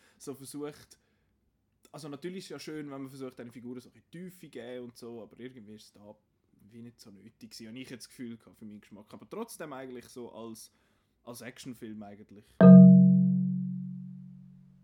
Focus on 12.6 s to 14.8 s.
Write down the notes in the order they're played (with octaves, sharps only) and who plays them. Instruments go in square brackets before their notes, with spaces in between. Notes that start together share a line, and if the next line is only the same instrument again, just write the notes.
[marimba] C#3 F#3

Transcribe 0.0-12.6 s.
so versucht, also natürlich ist es ja schön, wenn man versucht, eine Figur so eine Tiefe zu geben und so, aber irgendwie ist es da wie nicht so nötig gewesen, habe ich jetzt das Gefühl gehabt, für meinen Geschmack. Aber trotzdem eigentlich so als, als Actionfilm eigentlich,